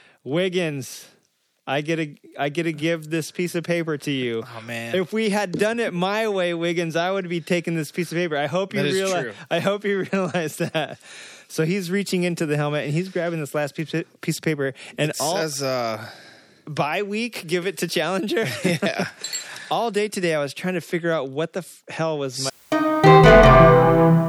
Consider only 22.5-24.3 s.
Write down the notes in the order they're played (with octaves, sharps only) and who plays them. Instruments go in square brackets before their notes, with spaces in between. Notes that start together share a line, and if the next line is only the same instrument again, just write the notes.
[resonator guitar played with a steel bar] D#4
[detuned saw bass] D#3 [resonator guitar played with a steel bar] G4 C5
[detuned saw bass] F1 [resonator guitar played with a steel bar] G#3 A3 B3
[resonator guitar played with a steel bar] C3 G3
[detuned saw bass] E3